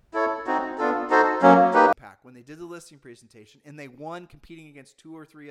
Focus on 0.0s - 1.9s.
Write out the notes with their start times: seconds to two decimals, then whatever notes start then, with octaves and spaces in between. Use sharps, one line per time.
0.14 E4 A4 C#5
0.47 C4 D#4 F#4
0.78 B3 D4 F4 A4
1.10 D#4 F#4 A4 C5
1.42 F#3 A#3 C#4
1.74 A#3 D#4 G4 B4